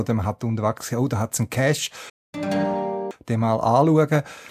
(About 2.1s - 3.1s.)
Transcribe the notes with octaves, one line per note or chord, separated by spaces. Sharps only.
D4
G3
A#3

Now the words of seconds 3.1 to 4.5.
den mal anschauen.